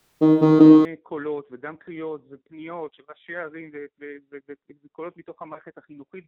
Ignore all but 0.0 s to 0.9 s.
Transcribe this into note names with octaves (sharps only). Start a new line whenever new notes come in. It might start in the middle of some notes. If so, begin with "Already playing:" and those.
D#3
D#3
D#3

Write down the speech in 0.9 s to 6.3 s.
אה, קולות וגם קריאות ופניות של ראשי ערים וקולות מתוך המערכת החינוכית